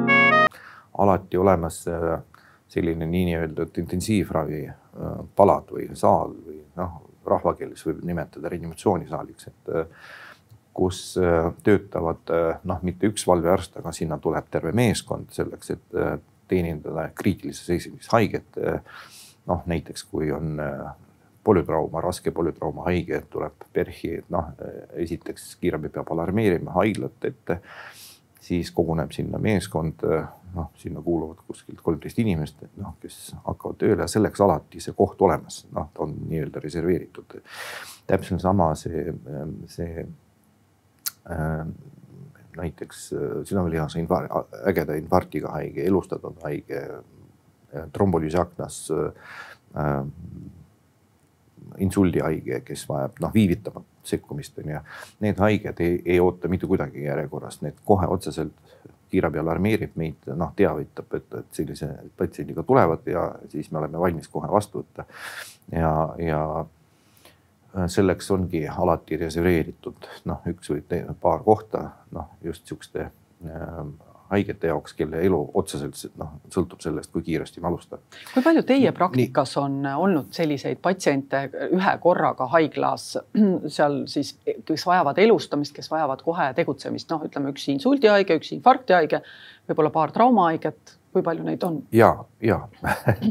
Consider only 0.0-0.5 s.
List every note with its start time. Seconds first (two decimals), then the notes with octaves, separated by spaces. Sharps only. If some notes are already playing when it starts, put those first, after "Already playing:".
Already playing: C3 F3 A#3 G#4
0.09 C#5
0.31 D#5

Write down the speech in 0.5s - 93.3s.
alati olemas selline nii-öelda intensiivravi palad või saal või noh, rahvakeeles võib nimetada reanimatsioonisaaliks, et kus töötavad noh, mitte üks valvearst, aga sinna tuleb terve meeskond selleks, et teenindada kriitilises seisundis haiget. noh, näiteks kui on polütrauma, raske polütrauma haige tuleb PERH-i, et noh, esiteks kiirabi peab alarmeerima haiglat, et siis koguneb sinna meeskond, noh, sinna kuuluvad kuskilt kolmteist inimest, et noh, kes hakkavad tööle ja selleks alati see koht olemas, noh, ta on nii-öelda reserveeritud. täpselt sama see, see näiteks südamelihase infarkt, ägeda infarktiga haige, elustatud haige, trombolüüsiaknas äh, insuldihaige, kes vajab noh viivitamatut sekkumist on ju. Need haiged ei, ei oota mitte kuidagi järjekorras, need kohe otseselt kiirabi alarmeerib meid, noh teavitab, et, et sellise patsiendiga tulevad ja siis me oleme valmis kohe vastu võtta. ja, ja selleks ongi alati reserveeritud noh, üks või te, paar kohta noh, just sihukeste haigete jaoks, kelle elu otseselt noh, sõltub sellest, kui kiiresti me alustame. kui palju teie praktikas on olnud selliseid patsiente ühe korraga haiglas seal siis, kes vajavad elustamist, kes vajavad kohe tegutsemist, noh, ütleme üks insuldihaige, üks infarktihaige, võib-olla paar traumahaiget, kui palju neid on? ja, ja